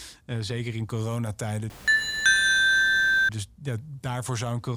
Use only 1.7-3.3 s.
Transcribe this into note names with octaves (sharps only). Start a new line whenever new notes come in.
A6
G6